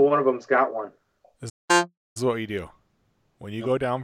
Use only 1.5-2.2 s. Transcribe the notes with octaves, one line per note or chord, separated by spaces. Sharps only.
F3